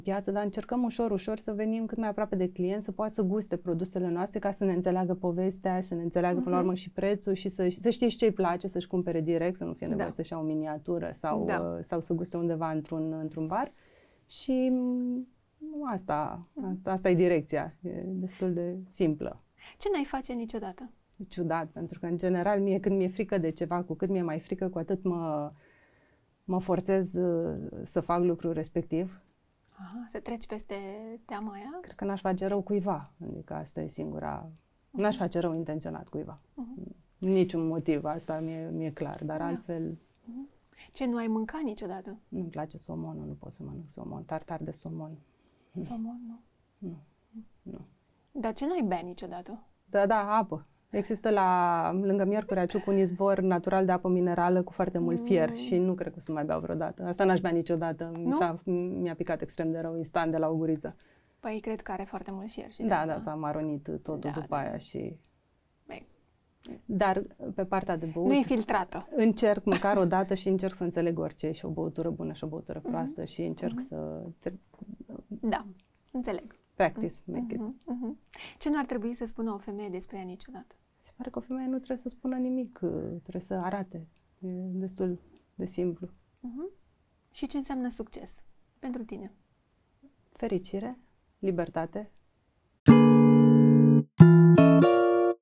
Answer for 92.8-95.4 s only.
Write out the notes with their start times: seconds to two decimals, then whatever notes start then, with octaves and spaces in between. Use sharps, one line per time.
92.88 D3 A#3 G#4 B4
94.20 E3 F4
94.58 E3 C#4 A4 D#5 E5
94.82 F4 A#4 C#5 D5 F5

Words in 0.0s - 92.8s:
piață, dar încercăm ușor, ușor să venim cât mai aproape de client, să poată să guste produsele noastre ca să ne înțeleagă povestea, să ne înțeleagă până la urmă și prețul și să, să știe și ce îi place, să-și cumpere direct, să nu fie nevoie Da. să-și ia o miniatură sau, Da. uh, sau să guste undeva într-un, într-un bar. Și mm, asta, asta, asta e direcția, e destul de simplă Ce n-ai face niciodată? Ciudat, pentru că în general mie când mi-e frică de ceva, cu cât mi-e mai frică, cu atât mă, mă forțez uh, să fac lucrul respectiv. Aha, să treci peste teama aia? Cred că n-aș face rău cuiva, adică asta e singura N-aș face rău intenționat cuiva. Mhm. Niciun motiv, asta mi-e, mi-e clar, dar Da. altfel Ce nu ai mâncat niciodată? nu-mi place somonul, nu pot să mănânc somon. Tartar de somon, Somon, nu. nu. nu. Dar ce n-ai bea niciodată? Da, da, apă. Există la, lângă Miercurea Ciuc un izvor natural de apă minerală cu foarte mult fier și nu cred că o să mai beau vreodată. Asta n-aș bea niciodată. Mi Nu? s-a, mi-a picat extrem de rău instant de la o guriță. Păi cred că are foarte mult fier și de Da, asta. da, s-a maronit totul Da, după da. aia și... Băi, Dar pe partea de băut... nu e filtrată. încerc măcar o dată și încerc să înțeleg orice e și o băutură bună și o băutură Mhm. proastă și încerc să Da, înțeleg. practice, make it. Mhm, mhm. Ce nu ar trebui să spună o femeie despre ea niciodată? Se pare că o femeie nu trebuie să spună nimic, uh, trebuie să arate. E destul de simplu. Mhm. Și ce înseamnă succes pentru tine? Fericire, libertate,